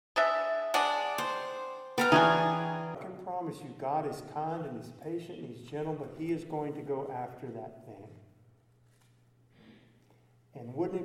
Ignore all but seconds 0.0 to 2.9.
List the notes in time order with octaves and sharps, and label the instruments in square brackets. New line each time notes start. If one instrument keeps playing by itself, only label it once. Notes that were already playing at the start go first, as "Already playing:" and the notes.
[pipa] G#3 D4 E5
[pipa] G#3 D4 [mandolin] D5 F#5
[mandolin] C5 [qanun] G5
[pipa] G3 [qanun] B3 [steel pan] B4 [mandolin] G5 A#5 F6
[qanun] E3 D5 C6 [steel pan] D4 G#5 [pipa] D#4 F#4 G#4